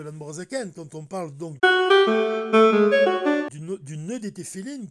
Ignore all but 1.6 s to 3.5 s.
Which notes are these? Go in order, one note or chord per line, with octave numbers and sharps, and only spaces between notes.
F#4
G4
A3
A3
G#3
C#5
F#4
D4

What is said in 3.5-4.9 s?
du, nœud des téphilines